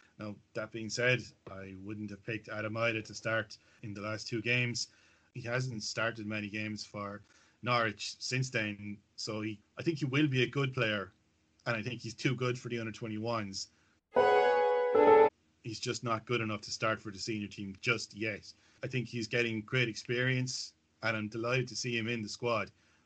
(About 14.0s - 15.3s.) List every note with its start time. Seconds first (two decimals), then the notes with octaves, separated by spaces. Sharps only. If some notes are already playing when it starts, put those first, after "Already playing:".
14.16 G#4 B4 C#5 F#5
14.94 B3 D4 G#4 A4
15.07 A4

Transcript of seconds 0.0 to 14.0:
Now, that being said, I wouldn't have picked Adam Idah to start in the last two games. He hasn't started many games for Norwich since then, so he, I think he will be a good player and I think he's too good for the under 21s.